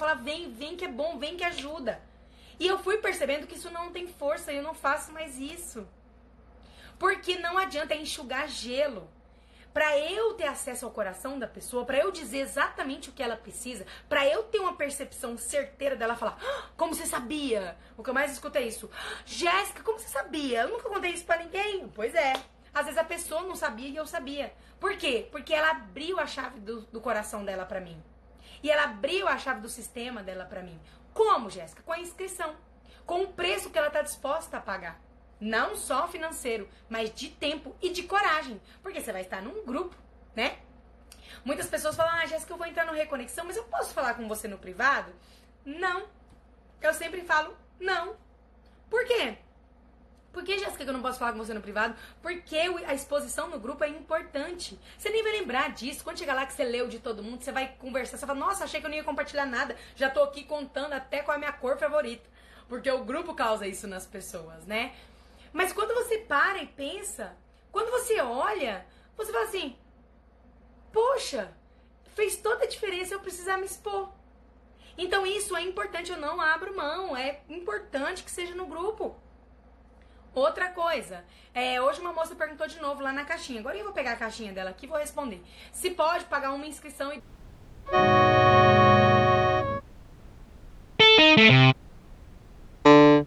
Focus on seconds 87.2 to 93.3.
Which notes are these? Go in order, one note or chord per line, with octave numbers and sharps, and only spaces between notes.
D#2 G#2 B2 F#4 C#5 D#5
A4
D#4
A3
C3
D3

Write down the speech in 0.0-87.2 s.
falava, vem, vem que é bom, vem que ajuda. E eu fui percebendo que isso não tem força, eu não faço mais isso. Porque não adianta enxugar gelo. Para eu ter acesso ao coração da pessoa, para eu dizer exatamente o que ela precisa, para eu ter uma percepção certeira dela falar: ah, "Como você sabia?". O que eu mais escuto é isso: "Jéssica, como você sabia? Eu nunca contei isso para ninguém". Pois é. Às vezes a pessoa não sabia e eu sabia. Por quê? Porque ela abriu a chave do, do coração dela para mim. E ela abriu a chave do sistema dela para mim. Como, Jéssica? Com a inscrição. Com o preço que ela está disposta a pagar. Não só financeiro, mas de tempo e de coragem. Porque você vai estar num grupo, né? Muitas pessoas falam, ah, Jéssica, eu vou entrar no Reconexão, mas eu posso falar com você no privado? Não. Eu sempre falo não. Por quê? Por que, Jéssica, que eu não posso falar com você no privado? Porque a exposição no grupo é importante. Você nem vai lembrar disso. Quando chegar lá que você leu de todo mundo, você vai conversar. Você fala, nossa, achei que eu não ia compartilhar nada. Já tô aqui contando até qual é a minha cor favorita. Porque o grupo causa isso nas pessoas, né? Mas quando você para e pensa, quando você olha, você fala assim: Poxa, fez toda a diferença eu precisar me expor. Então isso é importante, eu não abro mão. É importante que seja no grupo. Outra coisa, é, hoje uma moça perguntou de novo lá na caixinha. Agora eu vou pegar a caixinha dela aqui e vou responder. Se pode pagar uma inscrição e